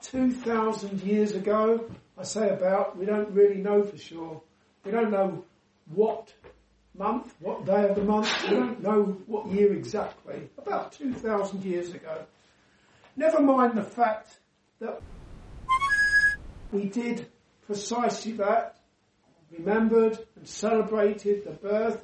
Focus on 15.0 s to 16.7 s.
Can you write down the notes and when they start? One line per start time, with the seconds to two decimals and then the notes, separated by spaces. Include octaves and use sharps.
15.69 C6
15.79 C#6
15.88 G#6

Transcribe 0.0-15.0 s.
2,000 years ago. I say about, we don't really know for sure. We don't know what month, what day of the month, we don't know what year exactly. About 2,000 years ago. Never mind the fact that